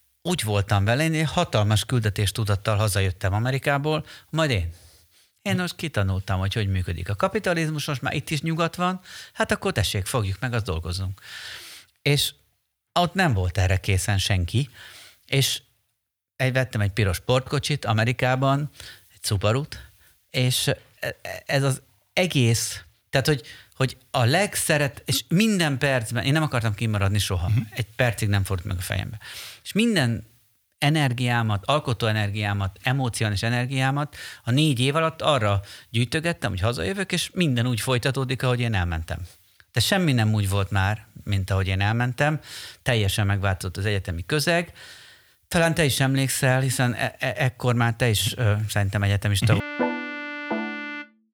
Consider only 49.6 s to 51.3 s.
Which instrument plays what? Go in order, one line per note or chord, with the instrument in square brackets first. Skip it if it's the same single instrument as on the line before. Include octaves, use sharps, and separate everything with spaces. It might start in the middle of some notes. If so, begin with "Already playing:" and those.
Already playing: [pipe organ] D4
[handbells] B3 E4 B4 D5 A5
A3 E4 B4 F#5 A5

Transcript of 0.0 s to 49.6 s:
úgy voltam vele, én hatalmas küldetéstudattal hazajöttem Amerikából, majd én én most kitanultam, hogy hogy működik a kapitalizmus, most már itt is nyugat van, hát akkor tessék, fogjuk meg, azt dolgozunk. És ott nem volt erre készen senki, és egy vettem egy piros sportkocsit Amerikában, egy Subaru-t, és ez az egész, tehát hogy, hogy a legszeret, és minden percben, én nem akartam kimaradni soha, uh-huh. egy percig nem fordult meg a fejembe. És minden energiámat, alkotó energiámat, emocionális energiámat a négy év alatt arra gyűjtögettem, hogy hazajövök, és minden úgy folytatódik, ahogy én elmentem. De semmi nem úgy volt már, mint ahogy én elmentem. Teljesen megváltozott az egyetemi közeg. Talán te is emlékszel, hiszen e- e- ekkor már te is ö, szerintem egyetemista uh-huh.